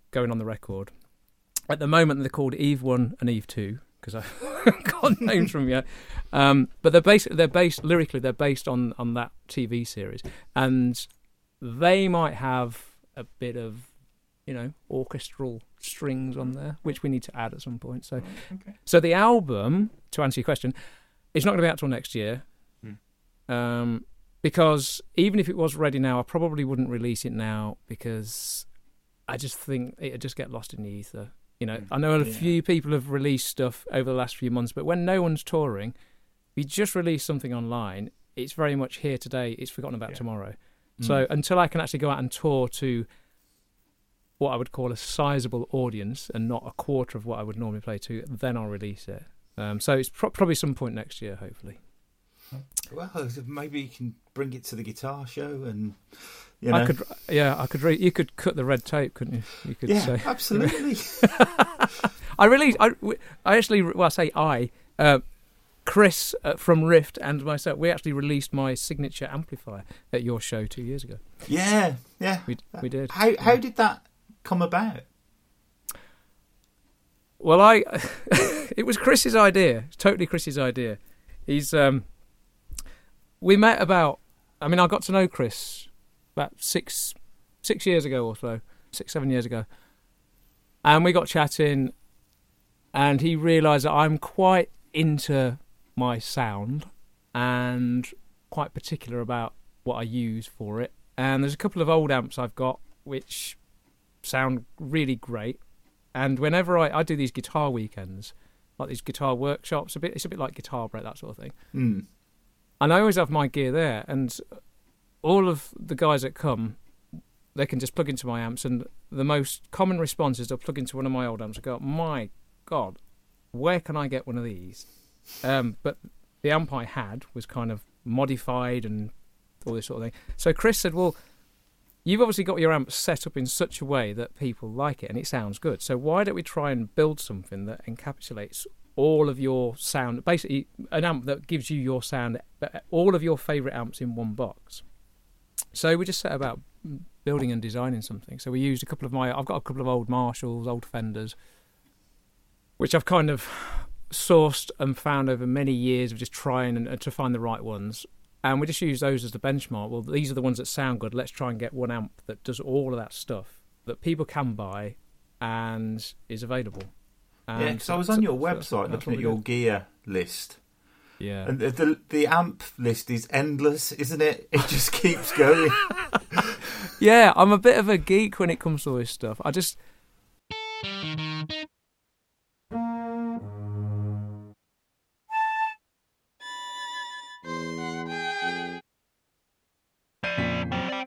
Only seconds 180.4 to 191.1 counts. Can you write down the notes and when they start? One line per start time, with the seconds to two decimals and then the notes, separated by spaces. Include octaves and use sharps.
180.51 A4
180.84 G3
181.03 D#3
181.18 D#3
181.50 D#4
182.72 A#3
183.43 G#2
185.30 A5
186.42 B5 A6
187.45 E2 C5 C6
187.79 F#5
188.08 G#4 G5
188.42 F2
190.24 F3 D5 G6 C7 D#7
190.38 F2 A#2 C#3 B6
190.72 F#3 C4 G5
190.88 D5 G5